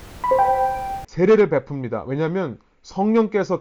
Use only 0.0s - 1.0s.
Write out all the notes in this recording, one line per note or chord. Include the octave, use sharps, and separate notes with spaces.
B5
C5
G5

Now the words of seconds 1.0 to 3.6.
세례를 베풉니다. 왜냐하면 성령께서